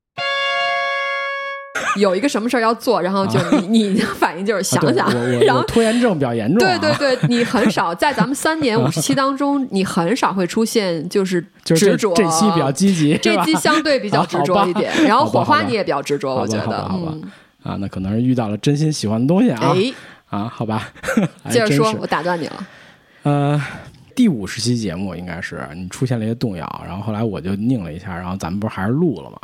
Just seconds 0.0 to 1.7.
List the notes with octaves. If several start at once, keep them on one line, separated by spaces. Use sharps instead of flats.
C#5 F5